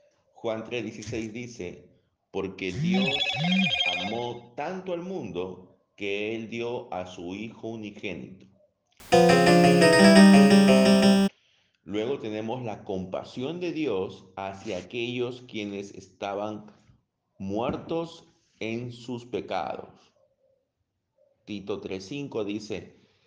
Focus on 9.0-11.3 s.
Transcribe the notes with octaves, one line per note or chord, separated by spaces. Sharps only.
F3 B3
C#3 C4
F3 D4
C#3
E3 D#4
D#4
G3
E4
G3 D#4
C#3
G3
C3
G3
G3